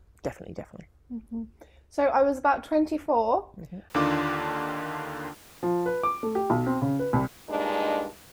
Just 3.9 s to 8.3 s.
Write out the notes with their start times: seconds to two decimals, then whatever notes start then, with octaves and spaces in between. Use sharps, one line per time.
3.94 D#2 D3 D#3 D4 F4 D6
5.63 F3
5.86 B4
6.03 D6
6.23 A3
6.35 G4
6.50 B1
6.67 C4
6.82 C#3
6.99 B4
7.13 C2
7.50 G2 A#2 G#3 D4 D#4